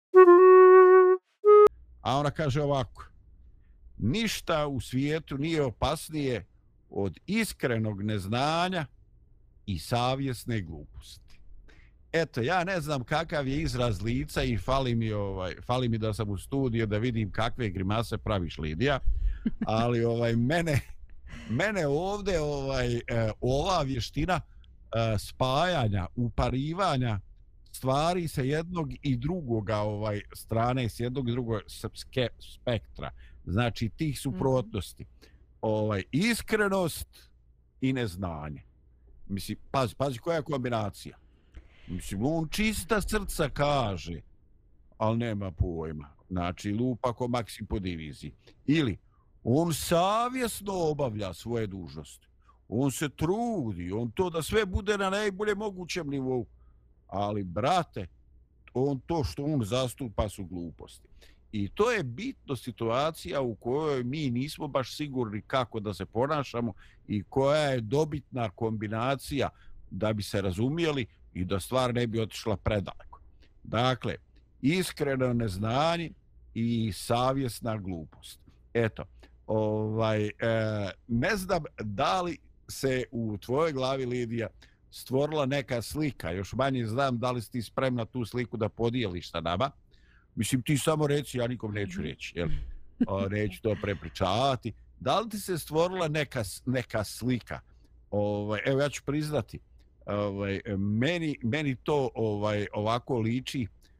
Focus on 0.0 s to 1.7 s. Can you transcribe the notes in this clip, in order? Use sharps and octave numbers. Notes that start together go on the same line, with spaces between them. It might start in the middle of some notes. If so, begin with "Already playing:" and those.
F#4
F4
F#4
G#4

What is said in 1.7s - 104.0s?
A ona kaže ovako, ništa u svijetu nije opasnije od iskrenog neznanja i savjesne gluposti. Eto, ja ne znam kakav je izraz lica i fali mi, ovaj, fali mi da sam u studiju da vidim kakve grimase praviš Lidija, ali ovaj mene, mene ovde ovaj, e, ova vještina e, spajanja, uparivanja stvari sa jednog i drugoga ovaj strane s jednog i drugog srpske spektra. Znači tih suprotnosti. Mm. ovaj iskrenost i neznanje. Mislim pazi pazi koja je kombinacija. Mislim on čista srca kaže ali nema pojma. Znači lupa ko maksim po diviziji. Ili on savjesno obavlja svoje dužnosti. On se trudi on to da sve bude na najbolje mogućem nivou ali brate, on to što on zastupa su gluposti. I to je bitno situacija u kojoj mi nismo baš sigurni kako da se ponašamo i koja je dobitna kombinacija da bi se razumijeli i da stvar ne bi otišla predaleko. Dakle, iskreno neznanje i savjesna glupost. Eto, ovaj, e, ne znam da li se u tvojoj glavi, Lidija, stvorila neka slika, još manje znam da li si ti spremna tu sliku da podijeliš sa nama. Mislim, ti samo reći, ja nikom neću reći, jel? O, neću to prepričavati. Da li ti se stvorila neka, neka slika? Ovaj, evo, ja ću priznati, ovaj, meni, meni to ovaj ovako liči